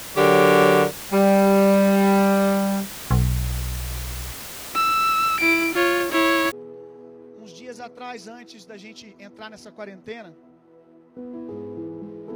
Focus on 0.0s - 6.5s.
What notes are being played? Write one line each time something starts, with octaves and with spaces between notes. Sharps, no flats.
D3 F#3 G4 A#4 C#5
G3
B1
E6
E4 D7
F4 C#5
E4 C#5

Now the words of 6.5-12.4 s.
uns dias atrás, antes da gente entrar nessa quarentena,